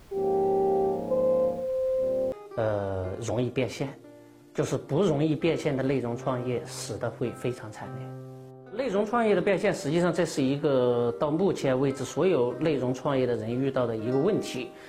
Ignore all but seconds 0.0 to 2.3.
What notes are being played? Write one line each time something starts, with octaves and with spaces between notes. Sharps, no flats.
G#2 F3 A#3 C#4 G4
C5
C5
A#2 G3 C4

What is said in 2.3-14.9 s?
呃容易变现，就是不容易变现的内容创业死的会非常惨烈。内容创业的变现，实际上这是一个到目前为止所有内容创业的人遇到的一个问题。